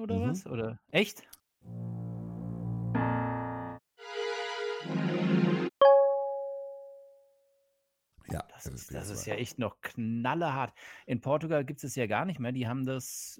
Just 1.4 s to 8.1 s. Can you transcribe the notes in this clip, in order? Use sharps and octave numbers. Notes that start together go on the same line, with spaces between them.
A#1
F2 A#2
G#4 A#4 F5 B5 F#6
D#3 F3 F#3 G#3 C4 F4
C#5 G#5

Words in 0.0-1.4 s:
oder mhm. was? Oder echt?